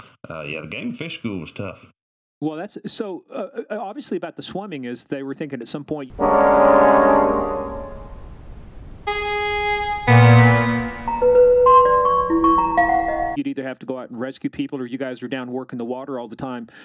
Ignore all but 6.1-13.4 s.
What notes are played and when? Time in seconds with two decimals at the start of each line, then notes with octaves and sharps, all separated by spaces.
6.21 D3 G3 G#3 A#3 C#4
9.07 G#4
10.07 A#2 B3
11.08 A#5
11.22 B4
11.35 B4
11.66 C6
11.85 D5
12.05 C#6
12.30 E4
12.44 C#6
12.58 A#5
12.77 F5
12.89 F#5
13.08 D#5